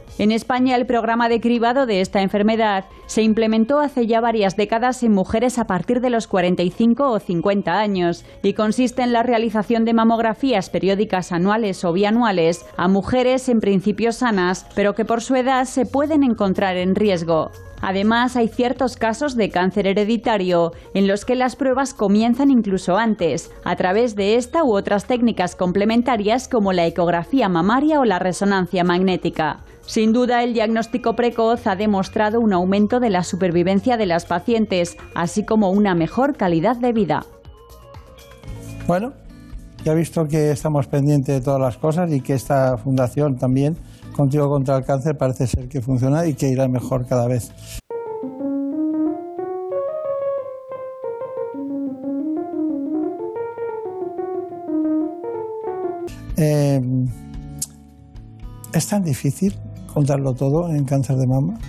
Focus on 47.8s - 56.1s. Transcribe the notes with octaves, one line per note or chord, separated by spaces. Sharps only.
A#4
A4
C4
C#4
D#4
D#4
F4
F#4
C#5
D#5
C#5
C#5
C5
C5
A#4
C5
A#4
C#4
C#4
C4
C#4
D#4
F4
D#4
C#4
D#4
F#4
F4
A4
A#4
A#4
A4
F#4
F4
F#4
F4
F4
D#4
D#4
F4
A#4
A4
A4
F#4
F4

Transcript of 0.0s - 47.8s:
En España, el programa de cribado de esta enfermedad se implementó hace ya varias décadas en mujeres a partir de los 45 o 50 años y consiste en la realización de mamografías periódicas anuales o bianuales a mujeres en principio sanas, pero que por su edad se pueden encontrar en riesgo. Además, hay ciertos casos de cáncer hereditario en los que las pruebas comienzan incluso antes, a través de esta u otras técnicas complementarias como la ecografía mamaria o la resonancia magnética. Sin duda, el diagnóstico precoz ha demostrado un aumento de la supervivencia de las pacientes, así como una mejor calidad de vida. Bueno, ya he visto que estamos pendientes de todas las cosas y que esta fundación también, Contigo contra el Cáncer, parece ser que funciona y que irá mejor cada vez.